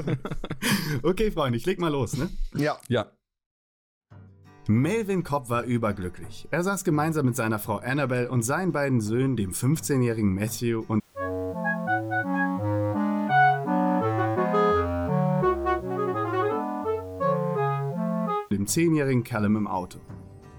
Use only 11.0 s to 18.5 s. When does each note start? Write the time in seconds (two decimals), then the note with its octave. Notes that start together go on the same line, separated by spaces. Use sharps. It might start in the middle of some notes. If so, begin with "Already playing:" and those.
11.16 F#2 C#5
11.52 F3 A3
11.64 G#5
11.88 A2 F#5
12.11 F#5
12.23 F#3 C#4
12.34 G#5
12.58 G#2
12.94 G#3 D4
13.29 C#3 F#5
13.65 F#3 B3 D4
14.01 A2 A4
14.18 F#4
14.36 F3 G#3 B3 F#4
14.53 G#4
14.71 F2
15.07 D3 F#3
15.43 C#2 F#4
15.66 F#4
15.78 B2 F#3 C#4
15.90 F#4
15.98 G#4
16.06 F#4
16.13 A2 G#4
16.25 F4
16.33 F#4
16.42 G#4
16.49 G#3 B3 D4 A4
16.84 F#2 A4
17.20 D3 F3 C#5
17.55 C#3 G#4
17.92 F3 A3
18.27 G#4